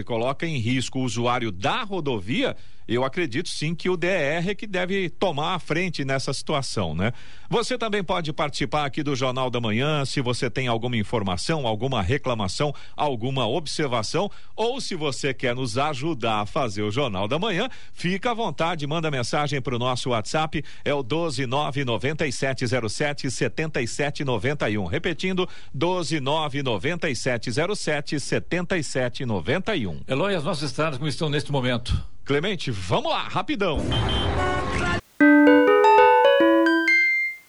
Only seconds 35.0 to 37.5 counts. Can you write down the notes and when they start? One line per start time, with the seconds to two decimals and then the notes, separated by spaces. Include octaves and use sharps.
35.21 D4
35.47 B4
35.67 G#4
35.84 A5
35.98 B4
36.25 C#5
36.40 E4
36.66 G6
36.88 C7